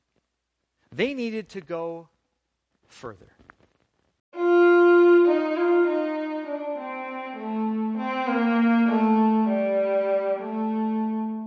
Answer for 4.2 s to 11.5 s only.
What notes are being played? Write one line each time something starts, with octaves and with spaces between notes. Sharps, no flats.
F4
D#4
F4
D#4
D4
C4
A3
C4
A#3
A3
G3
A3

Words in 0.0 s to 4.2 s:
They needed to go further,